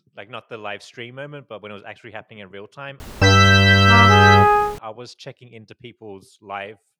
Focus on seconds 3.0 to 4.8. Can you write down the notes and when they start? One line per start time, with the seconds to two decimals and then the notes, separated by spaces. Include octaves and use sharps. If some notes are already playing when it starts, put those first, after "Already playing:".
3.21 G2 E6 G6 B6
3.90 A#3
4.10 G#4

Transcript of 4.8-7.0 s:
I was checking into people's live